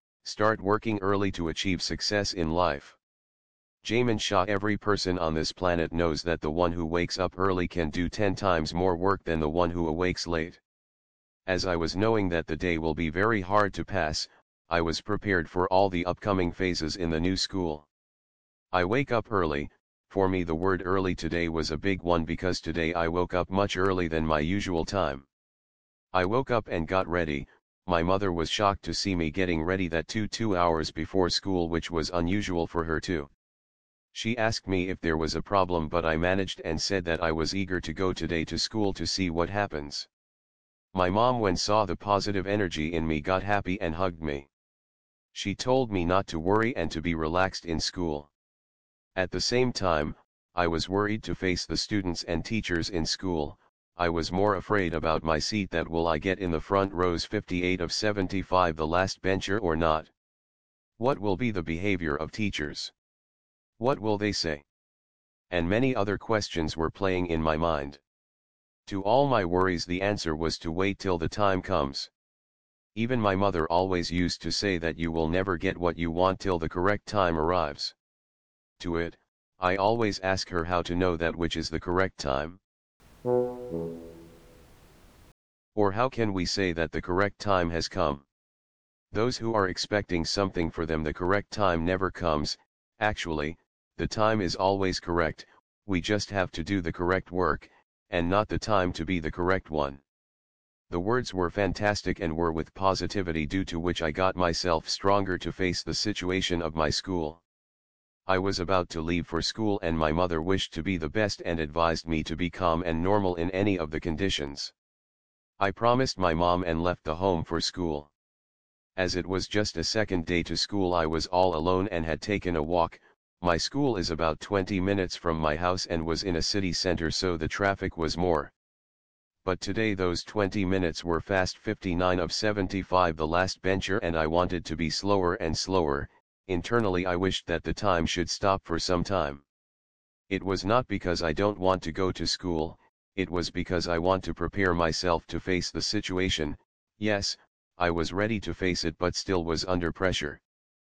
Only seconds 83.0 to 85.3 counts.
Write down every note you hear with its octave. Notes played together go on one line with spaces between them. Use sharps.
B2
E2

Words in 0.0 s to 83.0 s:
start working early to achieve success in life. Jaimin Shah Every person on this planet knows that the one who wakes up early can do 10 times more work than the one who awakes late. As I was knowing that the day will be very hard to pass, I was prepared for all the upcoming phases in the new school. I wake up early, for me the word early today was a big one because today I woke up much early than my usual time. I woke up and got ready, my mother was shocked to see me getting ready that two two hours before school which was unusual for her too. She asked me if there was a problem but I managed and said that I was eager to go today to school to see what happens. My mom when saw the positive energy in me got happy and hugged me. She told me not to worry and to be relaxed in school. At the same time, I was worried to face the students and teachers in school, I was more afraid about my seat that will I get in the front rows 58 of 75 the last bencher or not. What will be the behavior of teachers? What will they say? And many other questions were playing in my mind. To all my worries the answer was to wait till the time comes. Even my mother always used to say that you will never get what you want till the correct time arrives. To it, I always ask her how to know that which is the correct time.